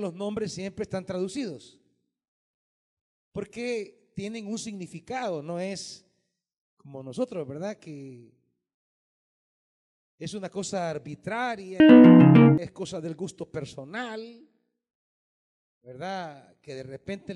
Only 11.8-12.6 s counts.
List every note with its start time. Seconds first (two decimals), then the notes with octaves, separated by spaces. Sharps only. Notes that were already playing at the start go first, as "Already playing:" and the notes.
Already playing: D#4
11.89 B3
12.04 F3
12.20 C#3
12.35 A#3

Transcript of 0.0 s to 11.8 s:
los nombres siempre están traducidos, porque tienen un significado, no es como nosotros, ¿verdad? Que es una cosa arbitraria,